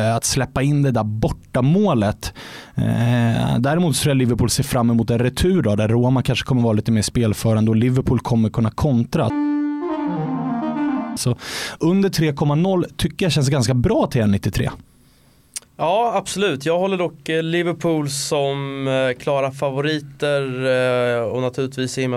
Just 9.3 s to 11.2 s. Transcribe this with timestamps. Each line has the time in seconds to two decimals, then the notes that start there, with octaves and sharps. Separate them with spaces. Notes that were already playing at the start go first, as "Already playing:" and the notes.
Already playing: D4
9.81 F4
9.89 D#4
9.97 D4
10.07 F3
10.16 D#3
10.26 C4
10.36 A#3
10.43 C4
10.49 A#3
10.61 D#4
10.76 D4
10.88 C4
10.96 G#3
11.01 A#3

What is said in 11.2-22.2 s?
Så under 3,0 tycker jag känns ganska bra till 1,93. Ja, absolut. Jag håller dock eh, Liverpool som eh, klara favoriter eh, och naturligtvis i och med